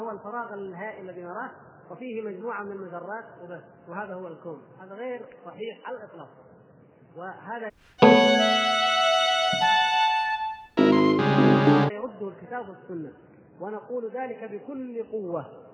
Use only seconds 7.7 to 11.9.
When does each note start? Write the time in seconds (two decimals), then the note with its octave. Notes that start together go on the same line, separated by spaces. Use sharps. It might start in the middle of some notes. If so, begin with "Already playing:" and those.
8.02 A3 B3 C#5 F#5
8.38 E5
9.61 A5
10.77 G#1 E4 A#4
10.92 C6
11.19 C#3 G3 G#3
11.37 G#1
11.67 D3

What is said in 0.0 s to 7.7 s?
هو الفراغ الهائل الذي نراه وفيه مجموعة من المجرات وبس وهذا هو الكون، هذا غير صحيح على الإطلاق. وهذا